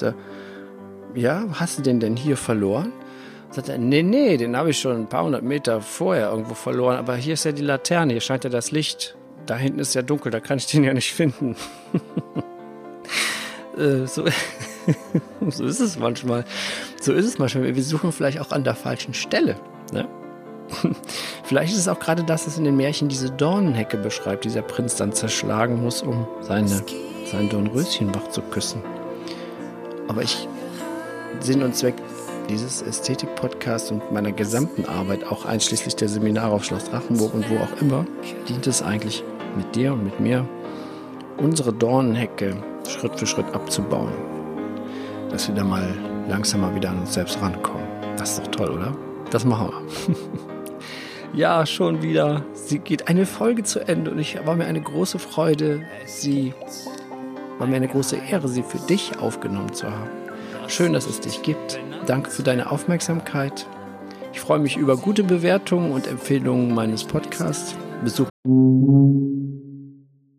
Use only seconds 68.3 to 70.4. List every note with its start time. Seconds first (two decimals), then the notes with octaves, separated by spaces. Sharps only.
68.46 C3
68.80 C#3